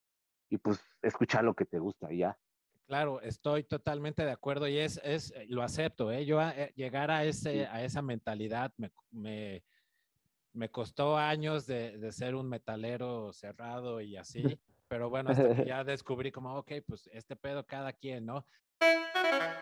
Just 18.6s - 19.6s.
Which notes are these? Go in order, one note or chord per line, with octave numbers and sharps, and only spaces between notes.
E4
F#4
E4
C#4
E3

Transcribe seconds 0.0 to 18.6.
y pues escuchar lo que te gusta ya. Claro, estoy totalmente de acuerdo y es, es lo acepto, ¿eh? Yo eh, llegar a, ese, a esa mentalidad me, me, me costó años de, ser un metalero cerrado y así, pero bueno, hasta que ya descubrí como, ok, pues este pedo cada quien, ¿no?